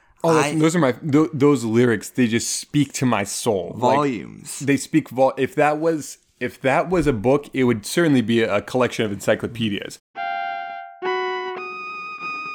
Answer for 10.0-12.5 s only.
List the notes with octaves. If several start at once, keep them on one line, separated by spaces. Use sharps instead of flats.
F5 G5
F#4 B5
D#6
D#6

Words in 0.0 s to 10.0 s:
Oh, that's, I- those are my th- those lyrics. They just speak to my soul. Like, volumes. they speak vol. If that was if that was a book, it would certainly be a, collection of encyclopedias.